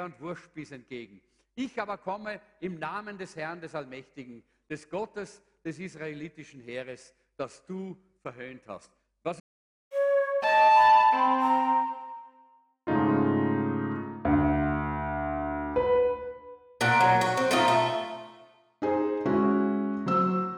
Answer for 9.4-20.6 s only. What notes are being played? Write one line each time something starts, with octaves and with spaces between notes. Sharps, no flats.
C#5
D#5 A5
B5
C4
A#5
G#2 C#3 A3 D#4 F4
D2
B4
A#2 A#3 D4 F#5
F#3
F#4
C4
A3 D#4 F4
A3
D#4 G#4 C5
G#3 C#4 E4 F#4
F#3 C5 E6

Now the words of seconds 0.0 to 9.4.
und Wurfspieß entgegen. Ich aber komme im Namen des Herrn, des Allmächtigen, des Gottes, des israelitischen Heeres, das du verhöhnt hast. Was